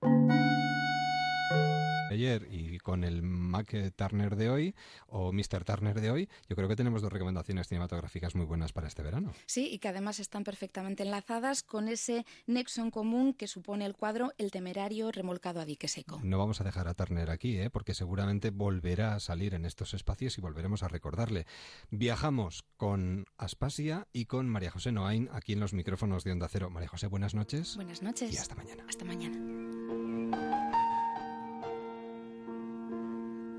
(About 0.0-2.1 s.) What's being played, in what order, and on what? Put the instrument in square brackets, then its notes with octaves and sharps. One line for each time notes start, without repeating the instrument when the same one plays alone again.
[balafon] D3 A#3 C#4
[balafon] C#4 D4 [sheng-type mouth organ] F#5
[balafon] D#3 A4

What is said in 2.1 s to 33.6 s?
ayer y con el Mac Turner de hoy o Mr. Turner de hoy, yo creo que tenemos dos recomendaciones cinematográficas muy buenas para este verano. Sí, y que además están perfectamente enlazadas con ese nexo en común que supone el cuadro El temerario remolcado a dique seco. No vamos a dejar a Turner aquí, ¿eh? porque seguramente volverá a salir en estos espacios y volveremos a recordarle. Viajamos con Aspasia y con María José Noain aquí en los micrófonos de Onda Cero. María José, buenas noches. Buenas noches. Y hasta mañana. Hasta mañana.